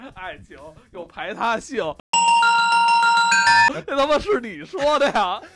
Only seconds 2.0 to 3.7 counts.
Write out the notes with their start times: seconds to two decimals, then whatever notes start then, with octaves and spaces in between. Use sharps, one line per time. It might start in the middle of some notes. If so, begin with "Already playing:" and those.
2.13 A#5 F7
2.28 A#5
2.42 F6
2.58 F6
2.72 A#5
2.88 A#5
3.03 F6
3.17 F6
3.31 G6 D#7
3.47 A#5 A6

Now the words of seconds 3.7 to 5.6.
这他妈是你说的呀？